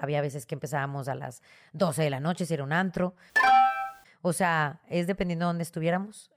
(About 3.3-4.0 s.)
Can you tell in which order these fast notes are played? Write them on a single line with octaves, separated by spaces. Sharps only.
A5 C6 G5 E5